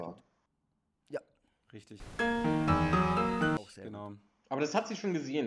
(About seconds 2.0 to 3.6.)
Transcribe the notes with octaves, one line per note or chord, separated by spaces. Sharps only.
A#3 G#6
D#3
E2 E6
F#3 D#6
A#3 E6
D#3 F#6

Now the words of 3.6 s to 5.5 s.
auch sehr genau. Gut. Aber das hat sie schon gesehen,